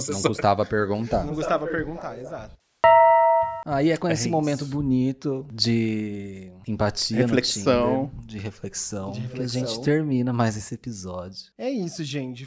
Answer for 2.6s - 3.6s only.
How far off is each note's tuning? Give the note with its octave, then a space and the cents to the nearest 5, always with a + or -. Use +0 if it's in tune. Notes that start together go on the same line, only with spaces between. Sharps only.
E5 +0 A#5 +0